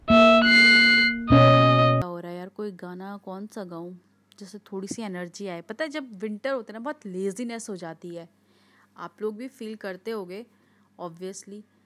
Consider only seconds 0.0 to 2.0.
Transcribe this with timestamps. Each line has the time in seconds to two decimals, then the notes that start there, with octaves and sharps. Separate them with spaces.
0.10 A#3 E5
0.44 F#6 C7
1.30 B2 C#4 D#5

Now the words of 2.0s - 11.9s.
हो रहा है यार, कोई गाना कौन सा गाऊं? जैसे थोड़ी सी एनर्जी आए। पता है, जब विंटर होता है ना, बहुत लेजीनेस हो जाती है। आप लोग भी फील करते होगे ऑब्वियसली